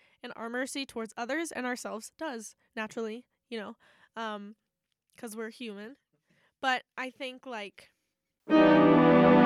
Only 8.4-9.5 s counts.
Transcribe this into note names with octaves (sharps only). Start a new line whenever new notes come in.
E3 G3 B3 D4 D#4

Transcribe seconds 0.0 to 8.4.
And our mercy towards others and ourselves does naturally, you know, um cuz we're human. But I think like